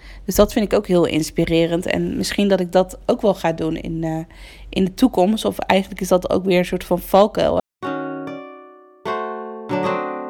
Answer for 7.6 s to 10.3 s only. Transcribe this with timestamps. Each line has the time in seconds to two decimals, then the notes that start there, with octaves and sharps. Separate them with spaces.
7.83 D#3 C#4 F#4
8.27 D5
9.05 A3 F#4 C5
9.69 D3 F#3 D4
9.83 C4 D4 F#4 D#5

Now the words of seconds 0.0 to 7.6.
Dus dat vind ik ook heel inspirerend. En misschien dat ik dat ook wel ga doen in, uh, in de toekomst. Of eigenlijk is dat ook weer een soort van valkuil.